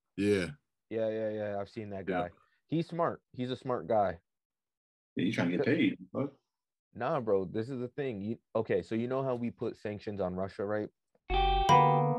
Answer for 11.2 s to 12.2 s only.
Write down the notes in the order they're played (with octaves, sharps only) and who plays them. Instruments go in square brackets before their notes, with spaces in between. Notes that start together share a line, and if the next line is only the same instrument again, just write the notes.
[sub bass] F#1 [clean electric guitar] F#4 G4
[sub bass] D3 [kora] A#3 B3 [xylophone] B5